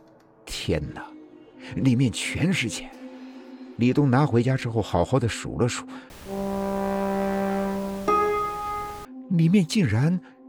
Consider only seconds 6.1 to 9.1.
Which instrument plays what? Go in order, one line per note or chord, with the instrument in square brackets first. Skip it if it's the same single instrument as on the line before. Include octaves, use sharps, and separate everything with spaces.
[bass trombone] G3
[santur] G#4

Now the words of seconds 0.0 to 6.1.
天哪，里面全是钱！李东拿回家之后，好好的数了数，